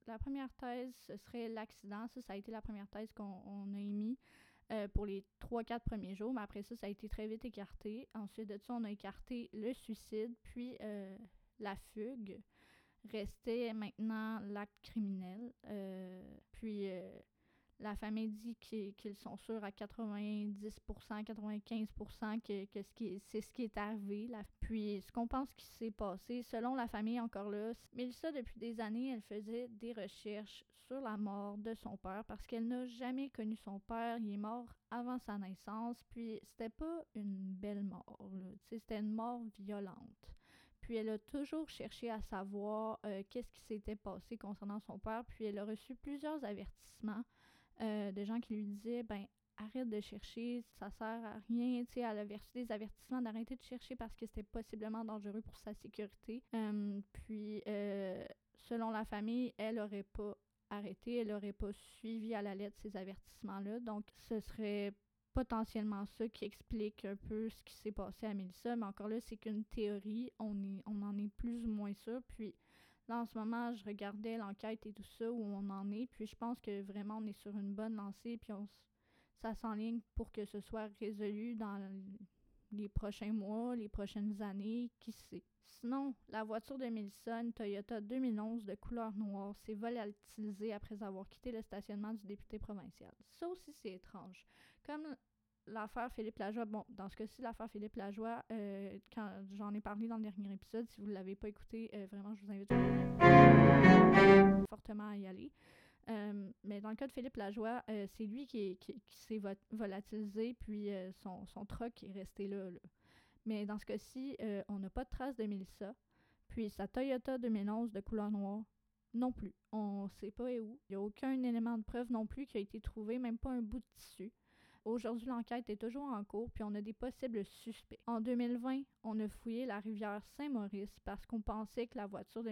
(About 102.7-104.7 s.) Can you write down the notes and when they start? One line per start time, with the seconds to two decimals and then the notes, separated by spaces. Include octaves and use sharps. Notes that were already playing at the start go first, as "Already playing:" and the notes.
Already playing: C#3 F#3 B3
103.21 E2 C#3 E3 F3 A3 F4
103.83 F#3 F#4
104.14 G3 G4